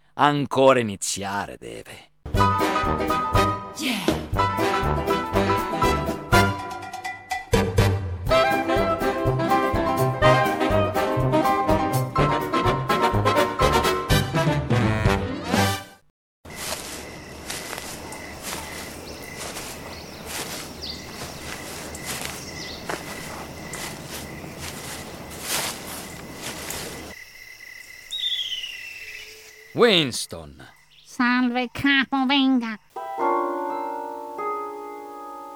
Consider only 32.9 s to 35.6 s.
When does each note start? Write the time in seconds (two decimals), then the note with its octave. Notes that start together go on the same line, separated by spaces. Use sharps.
32.96 E5 G5 B5
33.18 C#4 D4 F4 A#4
33.70 E6
34.38 G#4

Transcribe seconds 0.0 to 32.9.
ancora iniziare deve. Yeah. Winston. Salve, capo, venga.